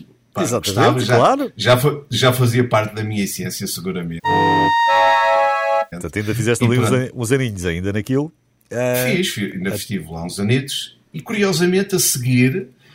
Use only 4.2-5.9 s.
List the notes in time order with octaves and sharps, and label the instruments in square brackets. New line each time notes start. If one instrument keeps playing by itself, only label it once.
[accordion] E2 G2 D3 [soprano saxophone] A#5
[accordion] C#5 E5 G#5